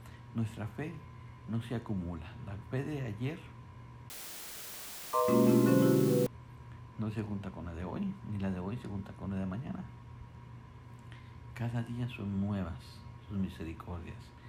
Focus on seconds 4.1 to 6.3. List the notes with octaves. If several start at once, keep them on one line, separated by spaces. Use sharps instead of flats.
B4 D#5 A#5 C6 D6
B2 G#3 A#3 C#4 F4 F#4
A3 C4 C#4 E4 F4 G4
D3 F#3 C#4 C5
A3 E4 F#4 G4
B4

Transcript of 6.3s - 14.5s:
no se junta con la de hoy, ni la de hoy se junta con la de mañana. Cada día son nuevas sus misericordias.